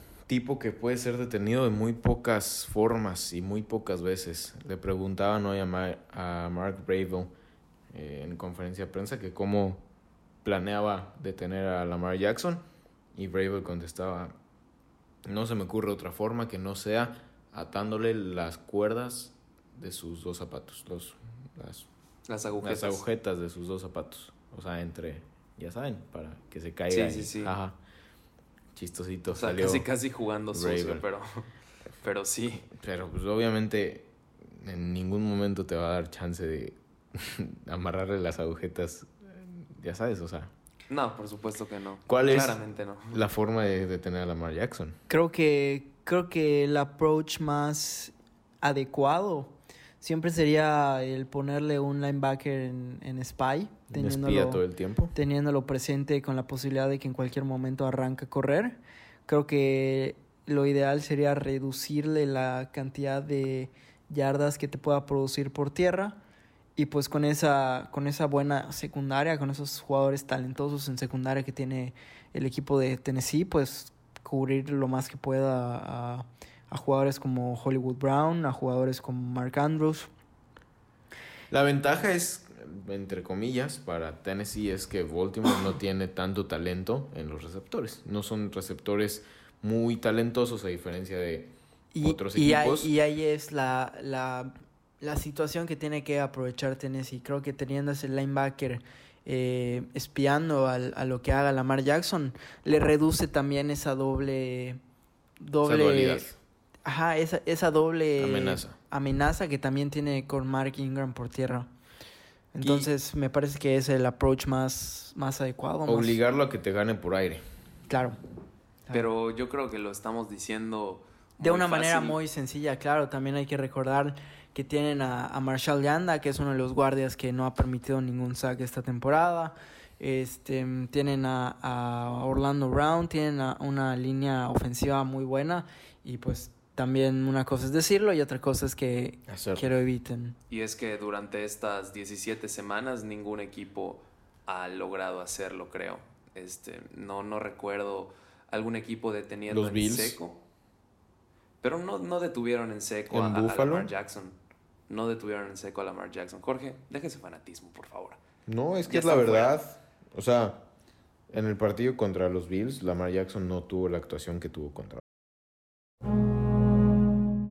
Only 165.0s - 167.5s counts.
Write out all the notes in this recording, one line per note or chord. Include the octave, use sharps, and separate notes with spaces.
B1 G#3